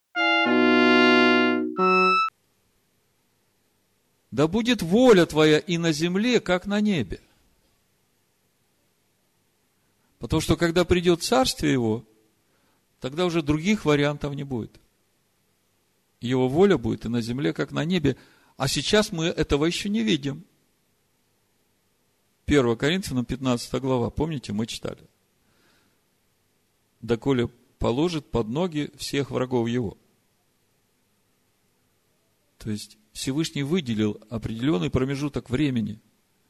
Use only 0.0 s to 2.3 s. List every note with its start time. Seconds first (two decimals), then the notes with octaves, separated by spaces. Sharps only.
0.16 E4 D5 F5 G#5
0.46 B2 B3 D#4 F4 F#4
1.79 F#3 E6